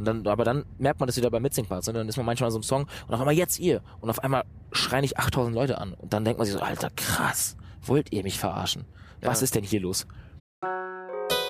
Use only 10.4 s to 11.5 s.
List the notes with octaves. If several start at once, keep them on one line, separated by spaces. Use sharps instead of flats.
F#3 E6 F#6 G#6
G#4 C5
B4 D#5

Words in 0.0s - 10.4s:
Und dann, aber dann merkt man das wieder beim Mitsingpart. Dann ist man manchmal so einem Song und auf einmal jetzt ihr. Und auf einmal schreien ich 8000 Leute an. Und dann denkt man sich so, Alter, krass. Wollt ihr mich verarschen? Was Ja. ist denn hier los?